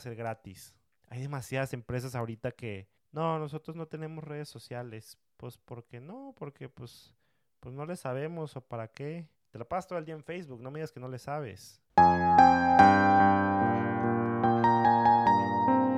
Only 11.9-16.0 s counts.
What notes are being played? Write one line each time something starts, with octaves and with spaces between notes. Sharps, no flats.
F2 G#5
C4 G5
G2 G5
G2
A#2
A#2
A#2 G5
A#5
A#2 G#5
G#5
G2 A#5
C4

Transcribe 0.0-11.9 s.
hacer gratis. Hay demasiadas empresas ahorita que, no, nosotros no tenemos redes sociales. Pues, ¿por qué no? Porque, pues, pues no le sabemos o para qué. Te la pasas todo el día en Facebook, no me digas que no le sabes.